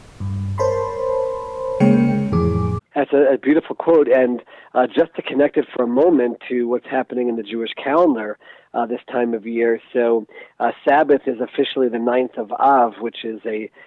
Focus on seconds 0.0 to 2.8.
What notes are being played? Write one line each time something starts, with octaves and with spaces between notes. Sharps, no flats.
G2
A#4 C5 C#5 A5 B5 C6
C#3 G#3 A#3 C#5 G5 C#7
F2 A2 E3 G#4 D6